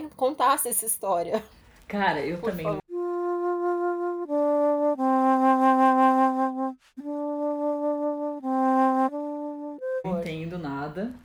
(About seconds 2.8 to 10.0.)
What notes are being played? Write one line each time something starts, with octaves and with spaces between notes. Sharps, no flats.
F4
D4
C4
C4
D4
C4
D4
C5